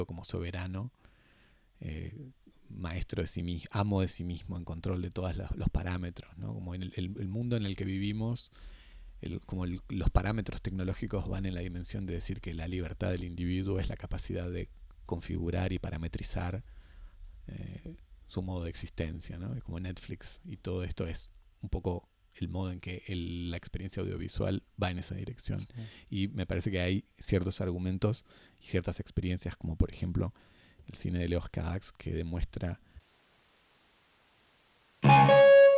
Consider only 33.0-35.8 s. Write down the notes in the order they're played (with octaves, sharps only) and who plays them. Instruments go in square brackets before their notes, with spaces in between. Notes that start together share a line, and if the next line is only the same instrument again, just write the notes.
[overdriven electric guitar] C#2 G#5
C#5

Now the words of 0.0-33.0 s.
como soberano, eh, maestro de sí mismo, amo de sí mismo, en control de todos los parámetros, ¿no? Como en el, mundo en el que vivimos, como los parámetros tecnológicos van en la dimensión de decir que la libertad del individuo es la capacidad de configurar y parametrizar eh, su modo de existencia, ¿no? Como Netflix y todo esto es un poco el modo en que la experiencia audiovisual va en esa dirección. Y me parece que hay ciertos argumentos y ciertas experiencias, como por ejemplo el cine de Leos Carax, que demuestra